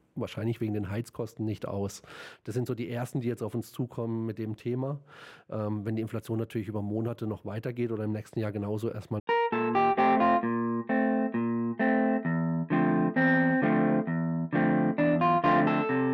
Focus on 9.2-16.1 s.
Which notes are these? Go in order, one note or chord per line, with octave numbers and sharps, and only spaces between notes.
A#4
A#2 A4
G4
A3 C4 G4
F4
A#2
A3 C4
A#2
A3 C4
E2
D3 F3 A3 C4
E2 C4
D3 F3 A3 C4
E2
D3 F3 A3 C4
E2 D4
F4
D3 F3 A3 C4 F4
A4
C3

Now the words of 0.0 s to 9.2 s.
wahrscheinlich wegen den Heizkosten nicht aus. Das sind so die ersten, die jetzt auf uns zukommen mit dem Thema. Ähm, wenn die Inflation natürlich über Monate noch weitergeht oder im nächsten Jahr genauso erstmal